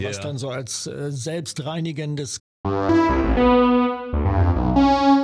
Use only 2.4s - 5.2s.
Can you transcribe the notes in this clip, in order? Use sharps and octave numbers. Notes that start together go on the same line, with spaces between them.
G2
E4
C2
A1
B3
D2
G2
F2
B1
C#4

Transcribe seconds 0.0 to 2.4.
was Ja. dann so als äh, selbstreinigendes